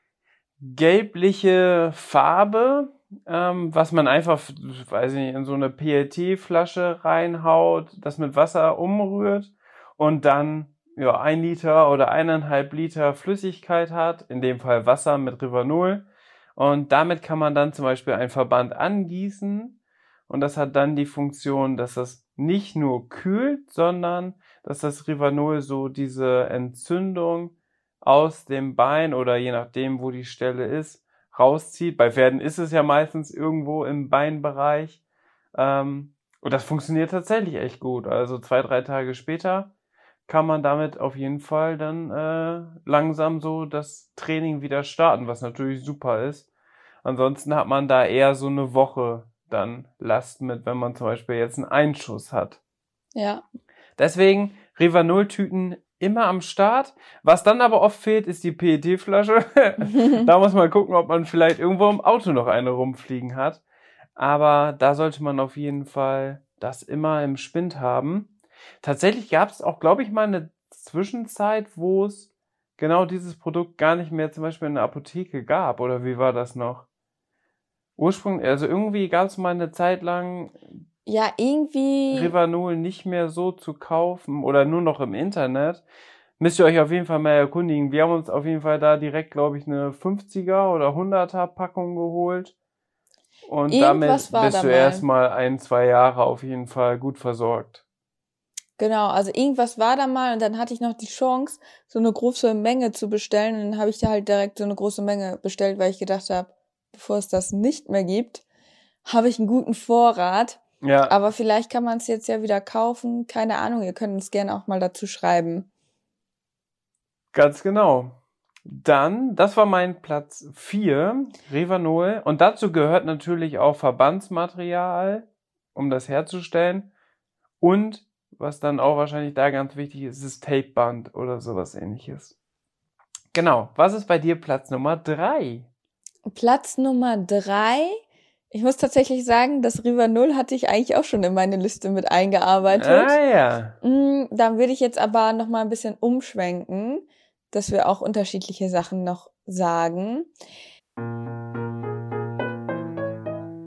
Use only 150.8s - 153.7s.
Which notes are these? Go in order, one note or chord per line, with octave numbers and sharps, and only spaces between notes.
A#2
A#2
A#2 A#4
A#2 G#4
A#2 G#4
A#2 B4
E3 C5
A2 C#5
E3 D#5